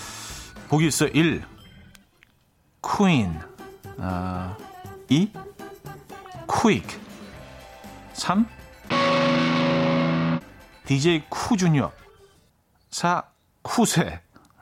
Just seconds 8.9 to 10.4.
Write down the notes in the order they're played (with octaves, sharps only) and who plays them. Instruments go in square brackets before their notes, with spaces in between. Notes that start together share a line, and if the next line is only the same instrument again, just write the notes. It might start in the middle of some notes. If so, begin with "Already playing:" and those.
[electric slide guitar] E3 B3 C#4 C#5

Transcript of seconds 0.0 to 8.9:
보기 있어요. 1. Queen. 아, 2. Quick. 3.